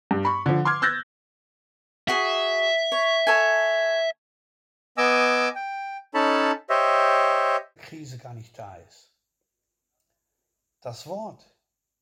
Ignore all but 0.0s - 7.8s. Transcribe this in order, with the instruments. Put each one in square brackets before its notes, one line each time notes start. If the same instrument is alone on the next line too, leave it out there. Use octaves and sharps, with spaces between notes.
[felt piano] G2
B5 C#6
D3 F3
C6 D6 F6 G#6
E6 F#6 G6 A6 A#6
[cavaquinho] F#4 G#4 [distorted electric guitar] E5
[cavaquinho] C#5
A4 C#5 G#5
[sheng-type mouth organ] B3 D#5 G#5 D6 E6
G5
C#4 D#4 A4 C#5 A5 B5
G4 C5 C#5 D#5 E5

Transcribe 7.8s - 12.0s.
Krise gar nicht da ist. Das Wort